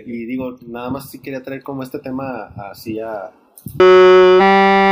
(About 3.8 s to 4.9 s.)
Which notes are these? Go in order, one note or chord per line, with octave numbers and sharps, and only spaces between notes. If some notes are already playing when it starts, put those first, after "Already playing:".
Already playing: F#3
G3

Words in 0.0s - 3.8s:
Y digo, nada más sí quería traer como este tema así a,